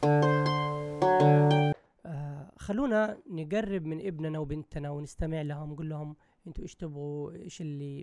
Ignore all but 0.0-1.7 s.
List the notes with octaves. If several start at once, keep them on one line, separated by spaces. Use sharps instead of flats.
D3
C5
C6
F#3
D3
G5